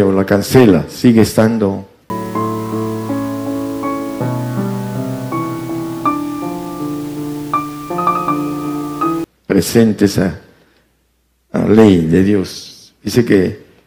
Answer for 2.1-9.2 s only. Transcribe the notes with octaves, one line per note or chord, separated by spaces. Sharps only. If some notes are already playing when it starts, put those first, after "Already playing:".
Already playing: A2 F#3 B5
A2 C6
A2
C#4
C#4
C#4 C#6
B2
G3
C3
E3 C#6
E3
D4 D6
F3
D3
D3
D3 D6
F3
D#6
D6
D#6
D3 D6
D3
E3 D#6